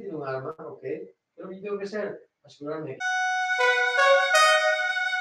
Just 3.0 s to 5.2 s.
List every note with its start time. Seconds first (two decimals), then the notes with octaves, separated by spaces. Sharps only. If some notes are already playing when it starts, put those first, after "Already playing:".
Already playing: F#5
3.59 B4
3.97 C#5
4.34 D#5